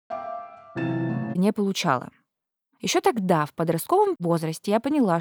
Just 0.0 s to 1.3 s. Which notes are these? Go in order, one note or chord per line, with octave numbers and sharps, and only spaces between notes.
E5 F5 G5 D6
B1 C3 E3 A6 E7
A1 C#3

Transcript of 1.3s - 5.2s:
не получала. Еще тогда, в подростковом возрасте, я поняла,